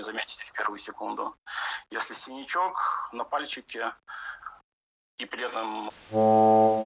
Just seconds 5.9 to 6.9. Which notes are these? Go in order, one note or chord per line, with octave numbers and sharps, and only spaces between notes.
A2